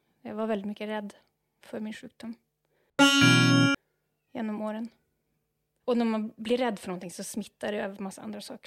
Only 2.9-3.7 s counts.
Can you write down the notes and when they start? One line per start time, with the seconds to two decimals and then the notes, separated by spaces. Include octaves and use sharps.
2.99 C#4 F6 F7 F#7
3.21 B2 E3 F#3 F6 G#6 D7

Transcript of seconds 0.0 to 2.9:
Jag var väldigt mycket rädd för min sjukdom